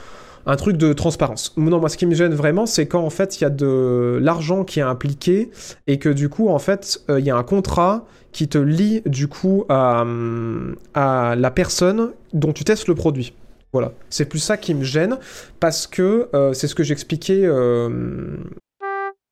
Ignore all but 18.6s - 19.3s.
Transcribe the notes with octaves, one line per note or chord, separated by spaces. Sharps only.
G4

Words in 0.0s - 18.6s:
un truc de transparence. Non, moi, ce qui me gêne vraiment, c'est quand en fait il y a de l'argent qui est impliqué et que du coup, en fait, euh, il y a un contrat qui te lie du coup à, à la personne dont tu testes le produit. Voilà, c'est plus ça qui me gêne parce que euh, c'est ce que j'expliquais euh,